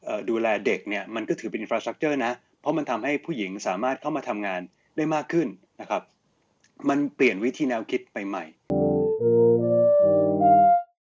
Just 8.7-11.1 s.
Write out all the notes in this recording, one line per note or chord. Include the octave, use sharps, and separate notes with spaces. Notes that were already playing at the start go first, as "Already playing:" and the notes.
Already playing: F2 D3 G3
A4
A#2 F3 A#4
D5
G2 D#3 G3
F5